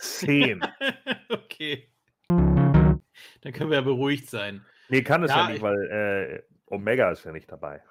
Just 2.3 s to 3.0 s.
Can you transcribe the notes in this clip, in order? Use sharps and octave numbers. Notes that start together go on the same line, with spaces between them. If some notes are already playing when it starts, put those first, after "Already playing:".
Already playing: F3
C#2
C#3
C#2 D#3 F#3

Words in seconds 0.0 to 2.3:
Zehn. okay.